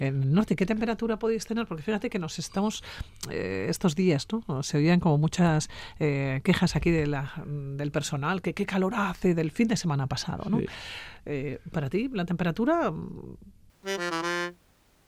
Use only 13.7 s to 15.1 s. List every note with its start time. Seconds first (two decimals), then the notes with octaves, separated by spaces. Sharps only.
13.86 G3
13.97 F3
14.10 E3
14.22 F3